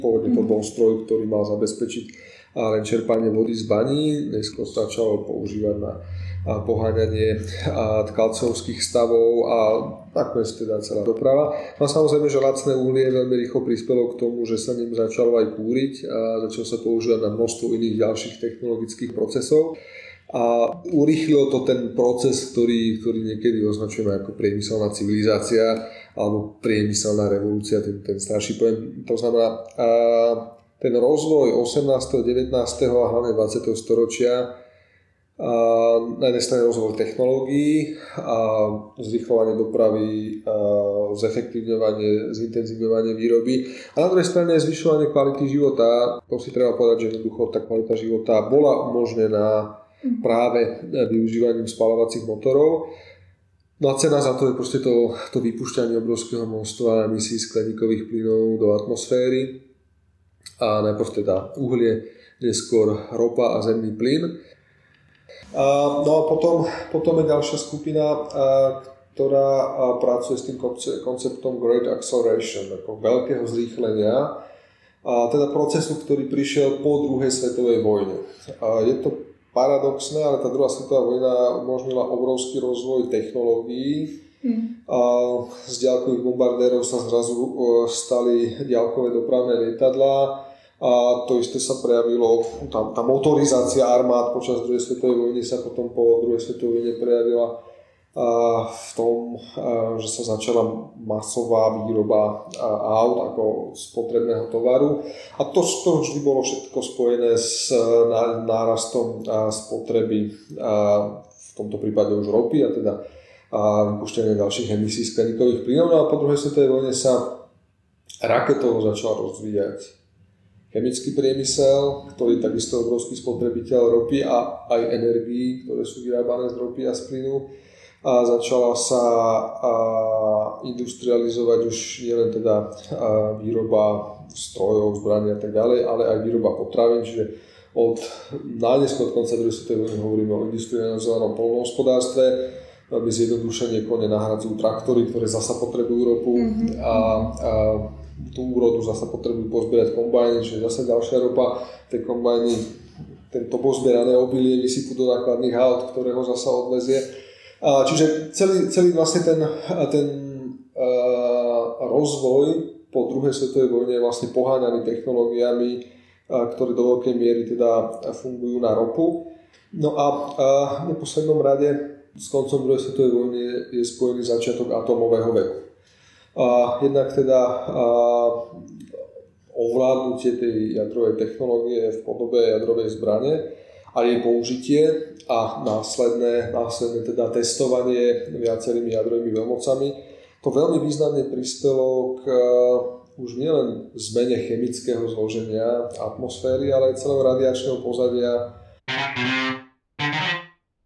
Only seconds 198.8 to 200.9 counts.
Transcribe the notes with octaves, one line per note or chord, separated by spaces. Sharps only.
C3
C#3
B2
C3
D3
D#3
F#3
F3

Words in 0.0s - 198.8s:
Pôvodne to mhm. bol stroj, ktorý mal zabezpečiť len čerpanie vody z baní. Neskôr začalo používať na poháňanie tkalcovských stavov a nakoniec teda celá doprava. No samozrejme, že lacné uhlie veľmi rýchlo prispelo k tomu, že sa ním začalo aj kúriť a začalo sa používať na množstvo iných ďalších technologických procesov a urýchlilo to ten proces, ktorý, ktorý niekedy označujeme ako priemyselná civilizácia alebo priemyselná revolúcia, ten, ten starší pojem. To znamená, a ten rozvoj 18., 19. a hlavne 20. storočia a na jednej strane rozvoj technológií a zrýchlovanie dopravy, a zefektívňovanie, zintenzívňovanie výroby a na druhej strane zvyšovanie kvality života. To si treba povedať, že jednoducho tá kvalita života bola umožnená práve využívaním spalovacích motorov. No a cena za to je proste to, to vypúšťanie obrovského množstva emisí skleníkových plynov do atmosféry a najprv teda uhlie, neskôr ropa a zemný plyn. No a potom, potom je ďalšia skupina, ktorá pracuje s tým konceptom Great Acceleration, ako veľkého zrýchlenia, a teda procesu, ktorý prišiel po druhej svetovej vojne. A je to paradoxné, ale tá druhá svetová vojna umožnila obrovský rozvoj technológií, Mm. A z ďalkových bombardérov sa zrazu stali ďalkové dopravné lietadlá a to isté sa prejavilo, tá, tá motorizácia armád počas druhej svetovej vojny sa potom po druhej svetovej vojne prejavila a v tom, že sa začala masová výroba aut ako spotrebného tovaru. A to, to vždy bolo všetko spojené s nárastom spotreby v tomto prípade už ropy a teda a vypušťanie ďalších emisí skleníkových plynov. No a po druhej svetovej vojne sa raketovo začal rozvíjať chemický priemysel, ktorý je takisto obrovský spotrebiteľ ropy a aj energií, ktoré sú vyrábané z ropy a z plynu. A začala sa a, industrializovať už nielen teda výroba strojov, zbraní a tak ďalej, ale aj výroba potravín, čiže od najneskôr od konca druhej svetovej vojny hovoríme o industrializovanom polnohospodárstve, veľmi zjednodušenie kone nahradzujú traktory, ktoré zasa potrebujú ropu mm-hmm. a, a tú úrodu zasa potrebujú pozbierať kombajny, čiže zase ďalšia ropa, tie kombajny, tento pozbierané obilie vysypú do nákladných aut, ktoré ho zasa odvezie. Čiže celý, celý vlastne ten, ten rozvoj po druhej svetovej vojne je vlastne poháňaný technológiami, uh, ktoré do veľkej miery teda fungujú na ropu. No a uh, v neposlednom rade s koncom druhej svetovej vojny je spojený začiatok atomového veku. Jednak teda ovládnutie tej jadrovej technológie v podobe jadrovej zbrane a jej použitie a následné, následné teda testovanie viacerými jadrovými veľmocami, to veľmi významne prispelo k už nielen zmene chemického zloženia atmosféry, ale aj celého radiačného pozadia